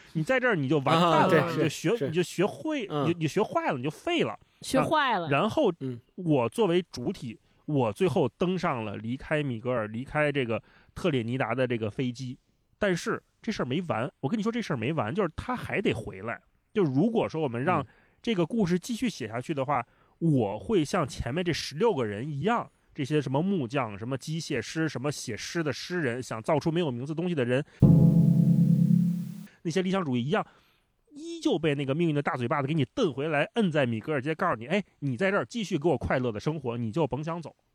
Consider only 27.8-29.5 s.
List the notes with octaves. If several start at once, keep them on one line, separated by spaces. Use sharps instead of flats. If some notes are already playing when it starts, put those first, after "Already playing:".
C#3 E3 F3 G#3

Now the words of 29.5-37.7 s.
那些理想主义一样，依旧被那个命运的大嘴巴子给你蹬回来，摁在米格尔街，告诉你：哎，你在这儿继续给我快乐的生活，你就甭想走